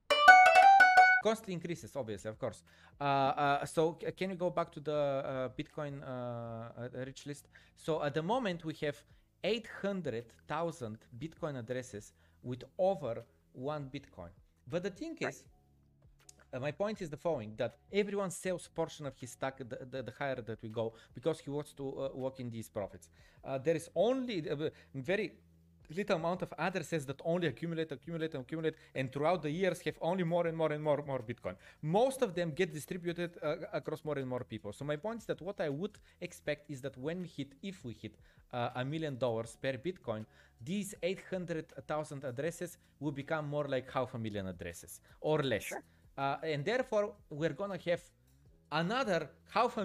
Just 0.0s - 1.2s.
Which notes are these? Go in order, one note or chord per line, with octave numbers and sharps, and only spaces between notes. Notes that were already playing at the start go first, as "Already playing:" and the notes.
D5
F#5
E5
F#5
G5
F#5
F#5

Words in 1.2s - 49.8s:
constantly increases, obviously, of course. Uh, uh, so can you go back to the uh, Bitcoin uh, uh, rich list? So at the moment we have 800,000 Bitcoin addresses with over one Bitcoin. But the thing right. Uh, my point is the following that everyone sells portion of his stack the, the, the higher that we go because he wants to uh, work in these profits uh, there is only a very little amount of addresses that only accumulate, accumulate, accumulate, and throughout the years have only more and more and more more Bitcoin. Most of them get distributed uh, across more and more people. So my point is that what I would expect is that when we hit, if we hit uh, a million dollars per Bitcoin, these 800,000 addresses will become more like half a million addresses or less. Sure. Uh, and therefore, we're gonna have another half a